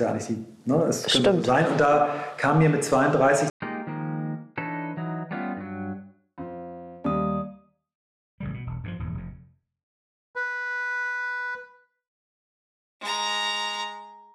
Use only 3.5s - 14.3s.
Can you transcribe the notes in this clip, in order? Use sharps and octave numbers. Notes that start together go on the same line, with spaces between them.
G#3 A#3 D#4 F4 G4
D#3 F3 G#3 A#3
E3 D4 D#4 A4 B4 C#5
E3 F#3 D#4
G3 A3 B3 C#4 D#4 F4
G2 F#3
F2
D#2 G3 D5 D#6
A1 C#3 G3
B2
E1
G2 D#3 F3
D#1 E2 G#2
F1 F2
B4
G#3 A#5